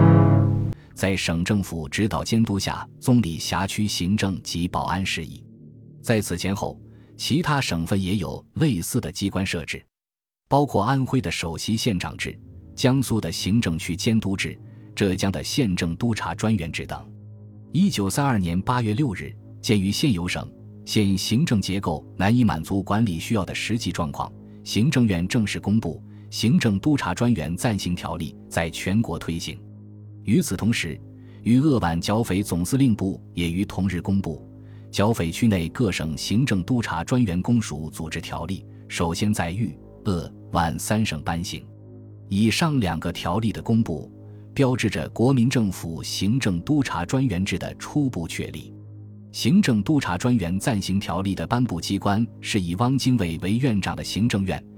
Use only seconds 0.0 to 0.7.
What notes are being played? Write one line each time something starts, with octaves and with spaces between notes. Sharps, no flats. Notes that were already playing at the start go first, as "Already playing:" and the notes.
Already playing: G#2 C#3 E3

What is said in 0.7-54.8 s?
在省政府指导监督下，总理辖区行政及保安事宜。在此前后，其他省份也有类似的机关设置，包括安徽的首席县长制、江苏的行政区监督制、浙江的县政督察专员制等。一九三二年八月六日，鉴于现有省县行政结构难以满足管理需要的实际状况，行政院正式公布《行政督察专员暂行条例》，在全国推行。与此同时，与鄂皖剿匪总司令部也于同日公布《剿匪区内各省行政督察专员公署组织条例》，首先在豫、鄂、皖三省颁行。以上两个条例的公布，标志着国民政府行政督察专员制的初步确立。行政督察专员暂行条例的颁布机关是以汪精卫为院长的行政院，